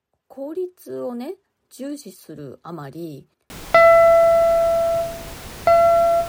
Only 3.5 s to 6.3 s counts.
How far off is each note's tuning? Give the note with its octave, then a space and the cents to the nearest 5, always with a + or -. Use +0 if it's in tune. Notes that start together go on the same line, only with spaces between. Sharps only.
E5 +25
E5 +45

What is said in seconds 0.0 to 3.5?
効率をね、重視するあまり、